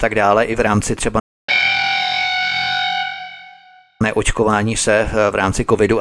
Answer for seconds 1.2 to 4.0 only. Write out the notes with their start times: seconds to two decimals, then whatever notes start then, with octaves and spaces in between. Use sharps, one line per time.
1.49 F#5 G5